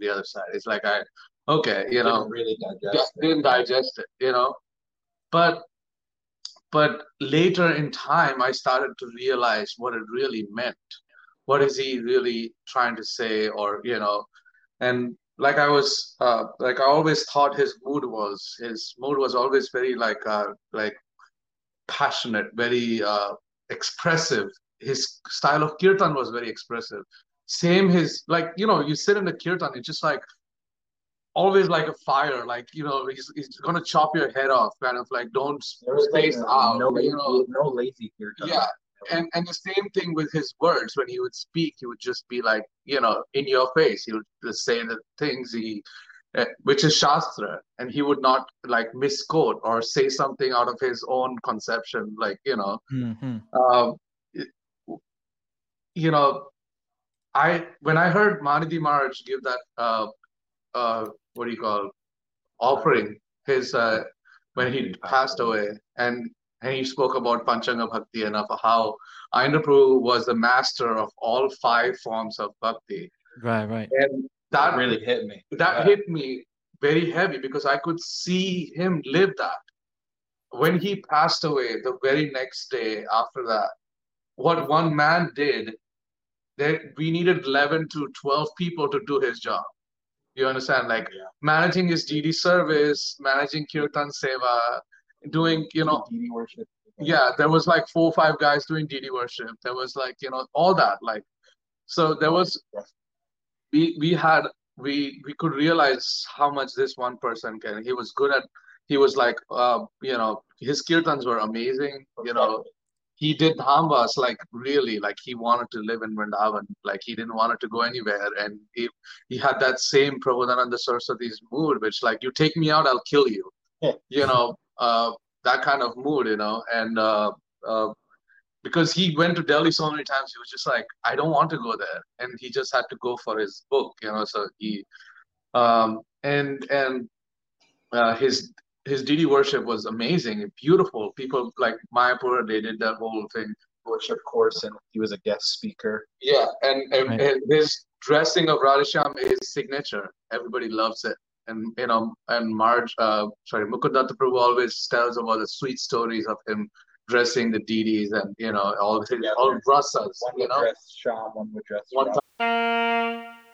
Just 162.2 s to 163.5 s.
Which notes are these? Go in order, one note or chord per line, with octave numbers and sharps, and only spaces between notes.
A#3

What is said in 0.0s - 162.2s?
the other side. It's like I okay, you know, didn't really digest it. didn't digest it, you know. But but later in time I started to realize what it really meant. What is he really trying to say or you know and like I was uh, like I always thought his mood was his mood was always very like uh, like passionate, very uh, expressive. His style of kirtan was very expressive. Same his like you know you sit in the kirtan, it's just like always like a fire. Like you know he's, he's gonna chop your head off, kind of like don't space like, out. No, you know, no lazy kirtan. Yeah, and and the same thing with his words when he would speak he would just be like you know in your face he would just say the things he uh, which is shastra and he would not like misquote or say something out of his own conception like you know mm-hmm. uh, you know i when i heard manidi maharaj give that uh, uh, what do you call offering his uh, when he passed away and and he spoke about Panchanga Bhakti and of how Aindra was the master of all five forms of bhakti. Right, right. And that, that really hit me. That yeah. hit me very heavy because I could see him live that. When he passed away, the very next day after that, what one man did, that we needed 11 to 12 people to do his job. You understand? Like yeah. managing his dd service, managing Kirtan Seva, doing you know DD worship. Yeah, there was like four or five guys doing DD worship. There was like you know all that like, so there was we we had we we could realize how much this one person can. He was good at. He was like uh you know his kirtans were amazing. You know he did dhambas like really like he wanted to live in Vrindavan like he didn't want to go anywhere and he he had that same Prabodhananda Saraswati's mood which like you take me out I'll kill you. You know uh, that kind of mood you know and uh, uh, because he went to Delhi so many times he was just like I don't want to go there and he just had to go for his book you know so he um, and and uh, his his DD worship was amazing, beautiful. People like Mayapur, they did that whole thing. Worship course, and he was a guest speaker. Yeah, and, and, Right. and his dressing of Radhesham is signature. Everybody loves it. And you know, and Marge, uh, sorry, Mukundatta Prabhu always tells about the sweet stories of him dressing the DDs and you know all his all rasas. One You would know, dress Sham, one would dress. one Radha.